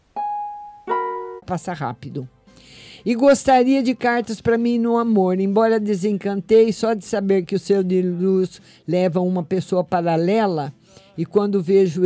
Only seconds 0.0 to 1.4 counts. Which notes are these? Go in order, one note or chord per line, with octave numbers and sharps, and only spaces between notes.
G#5
F#4 A#4 B5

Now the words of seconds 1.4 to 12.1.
passar rápido. E gostaria de cartas para mim no amor. Embora desencantei só de saber que o seu de luz leva uma pessoa paralela. E quando vejo